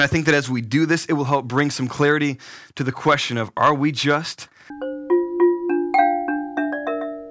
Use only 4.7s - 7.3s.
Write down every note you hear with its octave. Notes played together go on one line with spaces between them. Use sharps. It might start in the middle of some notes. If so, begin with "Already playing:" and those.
Already playing: D4
C5
F4
F4
D4
G5
D4 F5
D4
D4 E5
D5
A#4 E5
E5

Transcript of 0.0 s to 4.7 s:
then I think that as we do this, it will help bring some clarity to the question of are we just